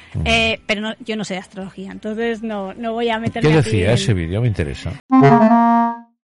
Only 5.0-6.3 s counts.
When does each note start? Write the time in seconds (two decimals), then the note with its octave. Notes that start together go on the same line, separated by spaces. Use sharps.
5.12 C4
5.21 C#3
5.31 A#3
5.40 A3
5.49 A#3